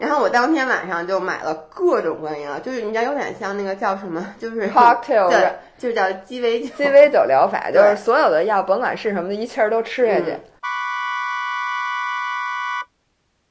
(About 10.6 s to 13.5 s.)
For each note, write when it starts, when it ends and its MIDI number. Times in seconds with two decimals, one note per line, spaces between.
10.63 12.81 83
10.63 12.81 85
10.63 12.81 86
10.63 12.81 90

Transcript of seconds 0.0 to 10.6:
然后我当天晚上就买了各种各样，就是你知道有点像那个叫什么，就是 Cocktail 对，就是叫鸡尾酒。鸡尾酒疗法就是所有的药，甭管是什么的，一气儿都吃下去。